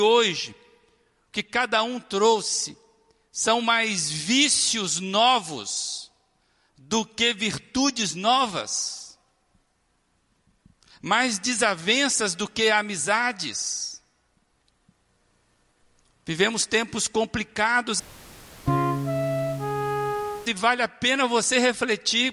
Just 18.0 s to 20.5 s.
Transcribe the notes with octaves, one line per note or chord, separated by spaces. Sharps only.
C#3 F4
E5
G#4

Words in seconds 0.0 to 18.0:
hoje, o que cada um trouxe, são mais vícios novos do que virtudes novas? Mais desavenças do que amizades? Vivemos tempos complicados